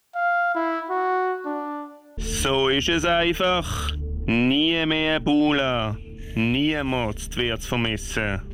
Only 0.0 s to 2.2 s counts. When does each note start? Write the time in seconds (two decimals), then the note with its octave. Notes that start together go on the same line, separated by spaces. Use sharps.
0.15 F5
0.55 E4
0.90 F#4
1.45 D4